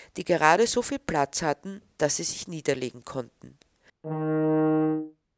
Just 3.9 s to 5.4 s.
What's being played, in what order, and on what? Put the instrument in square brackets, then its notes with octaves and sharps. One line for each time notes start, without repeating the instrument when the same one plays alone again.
[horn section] D#3